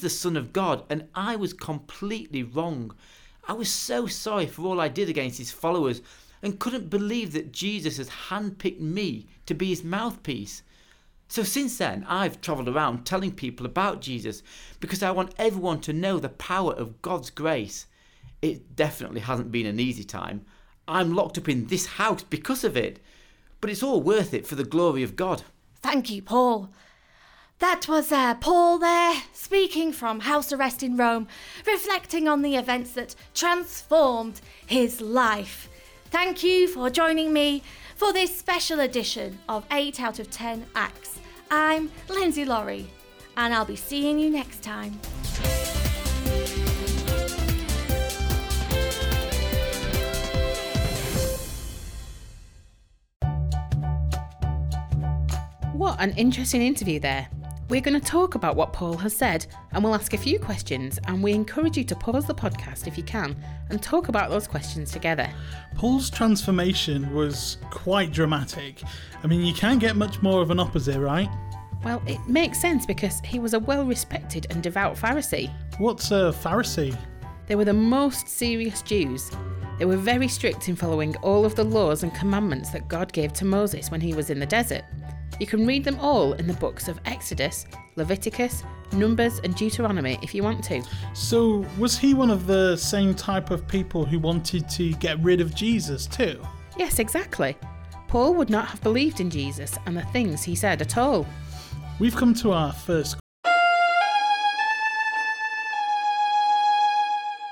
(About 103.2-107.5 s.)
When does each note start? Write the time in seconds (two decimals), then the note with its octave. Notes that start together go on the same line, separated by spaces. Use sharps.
103.45 F5
104.01 G#5
104.59 A5
105.16 A5
105.73 G#5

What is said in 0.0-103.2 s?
the Son of God, and I was completely wrong. I was so sorry for all I did against his followers and couldn't believe that Jesus has handpicked me to be his mouthpiece. So since then, I've travelled around telling people about Jesus because I want everyone to know the power of God's grace. It definitely hasn't been an easy time. I'm locked up in this house because of it but it's all worth it for the glory of God. Thank you, Paul. That was uh, Paul there, speaking from house arrest in Rome, reflecting on the events that transformed his life. Thank you for joining me for this special edition of 8 out of 10 Acts. I'm Lindsay Laurie, and I'll be seeing you next time. An interesting interview there. We're going to talk about what Paul has said and we'll ask a few questions. And we encourage you to pause the podcast if you can and talk about those questions together. Paul's transformation was quite dramatic. I mean, you can't get much more of an opposite, right? Well, it makes sense because he was a well respected and devout Pharisee. What's a Pharisee? They were the most serious Jews. They were very strict in following all of the laws and commandments that God gave to Moses when he was in the desert. You can read them all in the books of Exodus, Leviticus, Numbers, and Deuteronomy if you want to. So, was he one of the same type of people who wanted to get rid of Jesus too? Yes, exactly. Paul would not have believed in Jesus and the things he said at all. We've come to our first